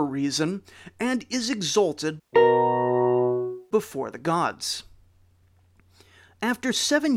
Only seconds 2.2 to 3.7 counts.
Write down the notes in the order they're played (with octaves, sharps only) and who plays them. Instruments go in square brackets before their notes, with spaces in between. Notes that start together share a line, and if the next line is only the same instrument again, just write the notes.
[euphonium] B2 [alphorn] F#4 [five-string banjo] A#4 [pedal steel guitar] A#5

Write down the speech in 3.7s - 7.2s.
before the gods. After seven